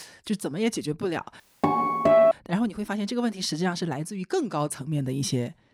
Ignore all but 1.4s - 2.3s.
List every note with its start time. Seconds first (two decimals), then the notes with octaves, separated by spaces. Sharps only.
1.64 C#6
2.05 E5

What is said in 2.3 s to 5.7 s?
然后你会发现，这个问题实际上是来自于更高层面的一些